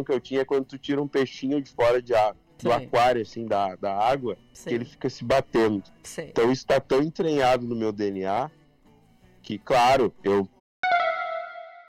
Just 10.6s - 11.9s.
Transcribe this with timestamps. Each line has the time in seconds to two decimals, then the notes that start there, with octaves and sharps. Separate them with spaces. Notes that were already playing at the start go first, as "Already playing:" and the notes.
10.83 F#5
10.92 F5
11.00 E5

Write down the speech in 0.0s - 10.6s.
que eu tinha é quando tu tira um peixinho de fora de água, do aquário, assim, da, da água, Sei. que ele fica se batendo. Sei. Então isso está tão entranhado no meu DNA que, claro, eu